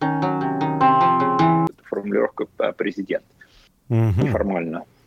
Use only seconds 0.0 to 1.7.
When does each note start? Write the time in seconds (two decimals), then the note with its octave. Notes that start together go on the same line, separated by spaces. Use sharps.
0.01 D#3 C#4
0.22 F#3
0.41 C3
0.61 D#3
0.81 C3 C4
1.01 F3
1.20 C#3
1.39 E3